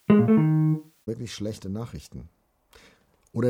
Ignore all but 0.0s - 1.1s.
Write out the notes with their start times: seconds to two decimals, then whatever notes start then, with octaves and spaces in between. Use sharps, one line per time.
0.10 G#3
0.19 A#2
0.28 A3
0.37 D#3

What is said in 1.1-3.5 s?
wirklich schlechte Nachrichten. Oder